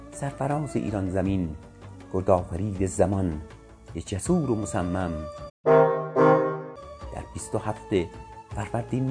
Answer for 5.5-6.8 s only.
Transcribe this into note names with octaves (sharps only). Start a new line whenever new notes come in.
C3 D#3
C3 D#3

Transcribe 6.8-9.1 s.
در 27 فروردین